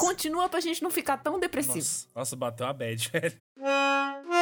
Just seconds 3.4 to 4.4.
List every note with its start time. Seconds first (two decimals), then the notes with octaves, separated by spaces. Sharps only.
3.59 C#4
4.26 F4